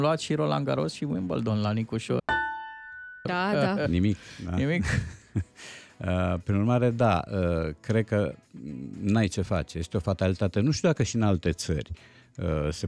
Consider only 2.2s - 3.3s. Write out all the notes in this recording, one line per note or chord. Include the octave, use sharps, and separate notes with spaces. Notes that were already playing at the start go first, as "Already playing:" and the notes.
A5 F#6 A6